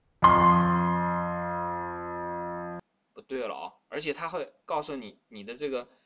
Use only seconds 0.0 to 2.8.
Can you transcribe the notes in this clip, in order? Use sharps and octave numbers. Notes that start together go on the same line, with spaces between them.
F2 C6